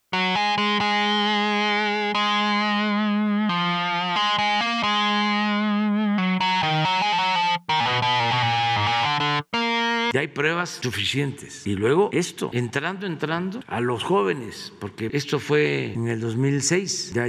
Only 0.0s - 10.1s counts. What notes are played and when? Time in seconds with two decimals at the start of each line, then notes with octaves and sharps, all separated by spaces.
0.13 F#3
0.35 G#3
0.58 G#3
0.81 G#3
2.15 G#3
3.49 F3
4.16 G#3
4.39 G#3
4.61 A#3
4.83 G#3
6.18 F#3
6.40 F#3
6.63 D#3
6.85 F#3
7.02 G#3
7.12 F3
7.18 F#3
7.36 F3
7.69 D#3
7.80 A#2
7.86 B2
8.02 B2
8.19 A#2
8.31 B2
8.42 A#2
8.76 G#2
8.86 A#2
9.03 D3
9.20 D3
9.54 A#3